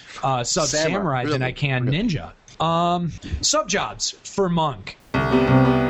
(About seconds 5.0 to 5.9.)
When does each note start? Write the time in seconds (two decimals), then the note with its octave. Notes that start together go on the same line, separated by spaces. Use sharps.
5.14 C2 D3
5.31 C3 G3 B3
5.47 C2 C3
5.65 C3 G3 B3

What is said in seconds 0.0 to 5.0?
uh, sub Samurai, samurai than I can really. ninja. Um, sub jobs for monk.